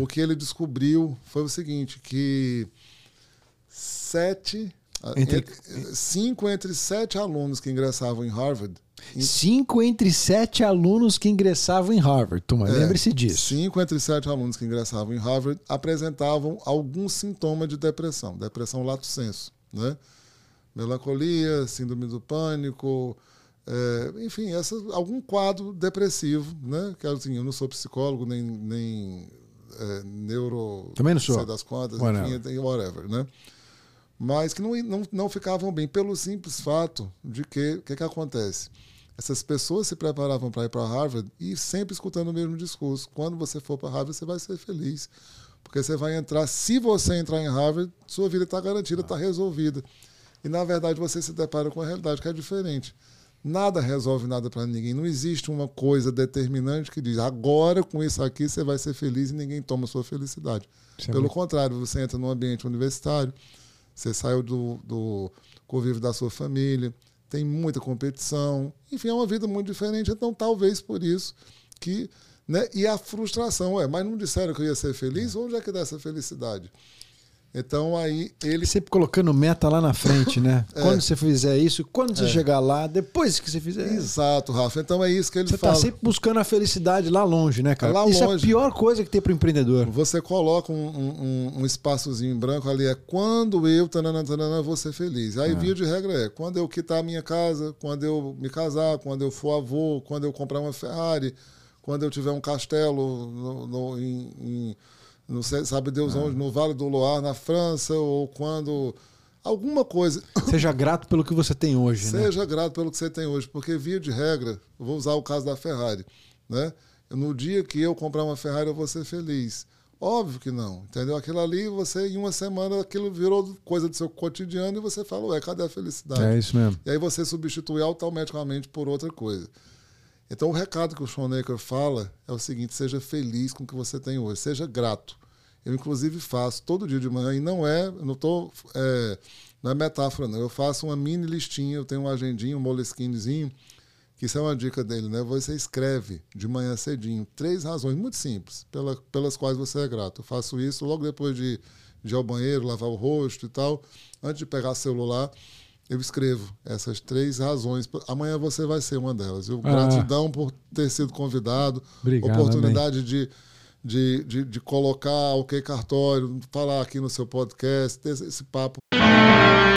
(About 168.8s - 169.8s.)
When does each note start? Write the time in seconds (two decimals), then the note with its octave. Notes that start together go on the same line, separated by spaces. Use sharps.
168.93 B3
169.00 B1 A3
169.28 B1 G3